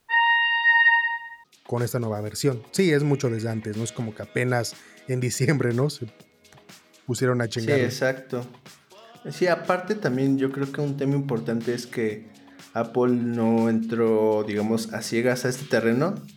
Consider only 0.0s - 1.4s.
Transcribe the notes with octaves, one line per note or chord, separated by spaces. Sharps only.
A#5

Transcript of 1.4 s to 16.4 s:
con esta nueva versión. Sí, es mucho desde antes, no es como que apenas en diciembre, ¿no? Se pusieron a chingar. Sí, exacto. Sí, aparte también yo creo que un tema importante es que Apple no entró, digamos, a ciegas a este terreno